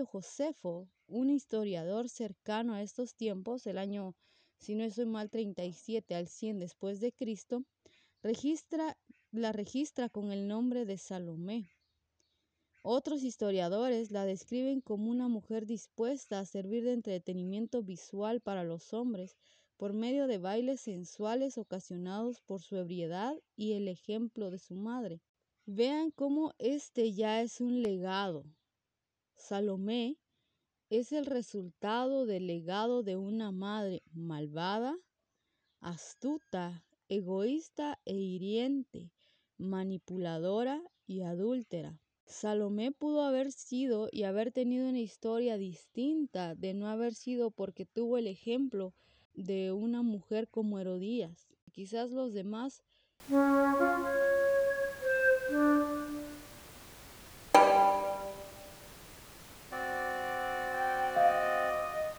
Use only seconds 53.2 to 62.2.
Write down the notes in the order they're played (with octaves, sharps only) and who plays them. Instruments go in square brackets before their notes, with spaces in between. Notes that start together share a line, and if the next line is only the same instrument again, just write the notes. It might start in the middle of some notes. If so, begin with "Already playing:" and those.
[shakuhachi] C#4
F4
C#5
C5
D4
[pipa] G3
[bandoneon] C4 F#4 D5
[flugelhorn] G5
[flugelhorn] D#5 [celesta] F5